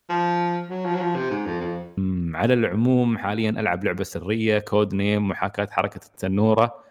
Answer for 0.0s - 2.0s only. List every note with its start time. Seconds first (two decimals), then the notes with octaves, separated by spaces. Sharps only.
0.09 F3
0.70 F#3
0.85 F3
0.95 F#3
1.00 F3
1.16 C3
1.31 G#2
1.46 F2
1.61 F2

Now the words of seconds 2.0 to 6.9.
على العموم حاليا ألعب لعبة سرية code name محاكاة حركة التنورة